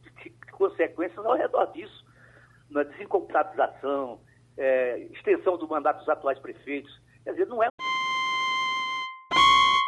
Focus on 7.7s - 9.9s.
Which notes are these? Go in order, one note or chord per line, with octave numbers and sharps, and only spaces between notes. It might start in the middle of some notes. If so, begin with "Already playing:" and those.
C6
C6 C#6